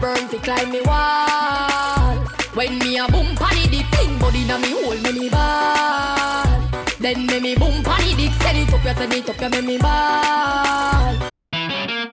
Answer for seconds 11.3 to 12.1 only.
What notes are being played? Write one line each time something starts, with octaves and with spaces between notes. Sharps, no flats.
E3
G3 C#4
A#3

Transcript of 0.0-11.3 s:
Burn fi climb me wall. When me a boom panny dick, thing body na me hold me me ball Then me me boom panny dick, set it up, you set it up, you make me ball.